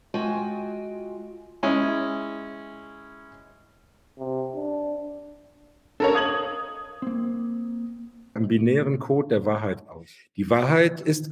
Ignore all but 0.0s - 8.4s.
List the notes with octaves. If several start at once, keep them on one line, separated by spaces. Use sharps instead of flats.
G#3 F4 F#4 G5 G#5
G#3 C#4 E4
C3
D4
C#4 D4 A4 A#4 C#5
D#5 F5 D#6 G#6 F#7
A#3 C4